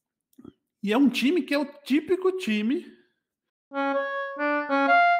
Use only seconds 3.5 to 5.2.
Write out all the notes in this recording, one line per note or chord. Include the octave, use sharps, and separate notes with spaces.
C#4
C#5
D4
C#4
F5